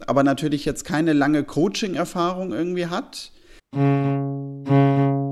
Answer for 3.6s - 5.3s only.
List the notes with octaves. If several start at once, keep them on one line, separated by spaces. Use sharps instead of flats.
C#3
C#3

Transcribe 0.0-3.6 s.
Aber natürlich jetzt keine lange Coaching-Erfahrung irgendwie hat.